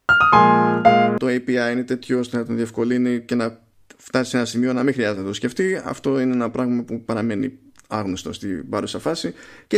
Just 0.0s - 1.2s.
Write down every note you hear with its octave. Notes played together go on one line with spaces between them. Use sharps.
F6
D#6
A#2 F3 G#3 G#5 C6
A#2 G#3 F5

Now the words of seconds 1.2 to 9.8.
το API είναι τέτοιο ώστε να τον διευκολύνει και να φτάσει σε ένα σημείο να μην χρειάζεται να το σκεφτεί, αυτό είναι ένα πράγμα που παραμένει άγνωστο στην παρούσα φάση και